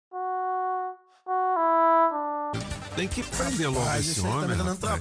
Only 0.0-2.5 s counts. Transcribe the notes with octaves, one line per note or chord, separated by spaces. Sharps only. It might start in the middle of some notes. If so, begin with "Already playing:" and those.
F#4
F#4
E4
D4